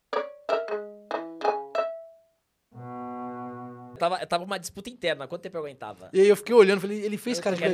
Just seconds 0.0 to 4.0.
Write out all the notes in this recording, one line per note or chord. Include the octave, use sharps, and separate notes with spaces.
C#5 D5
A#4 E5
G#3
E3
C#3 G#5
E5
B2